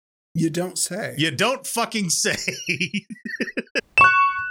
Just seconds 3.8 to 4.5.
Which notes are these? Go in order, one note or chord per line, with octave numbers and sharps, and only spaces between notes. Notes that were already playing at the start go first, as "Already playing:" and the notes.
C#6 F#6 E7